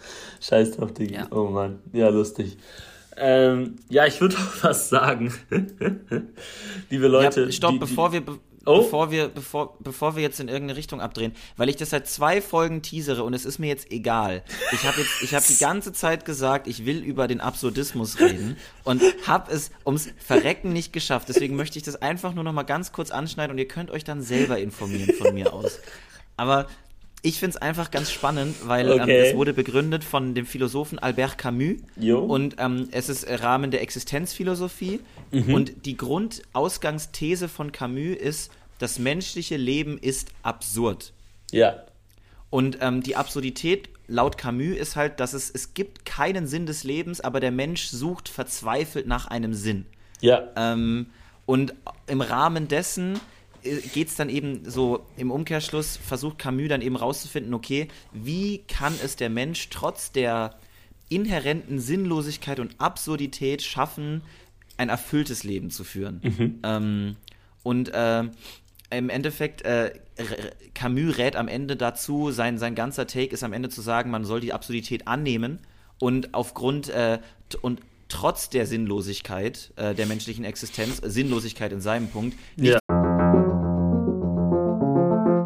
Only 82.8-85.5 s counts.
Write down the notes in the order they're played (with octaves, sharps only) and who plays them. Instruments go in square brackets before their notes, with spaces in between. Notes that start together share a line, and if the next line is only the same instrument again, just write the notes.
[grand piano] F2
F2
F2
F#3
F2
F2
F2
A#3
F#3
F2
F2
F3
A3
C#3
F3
A3
F3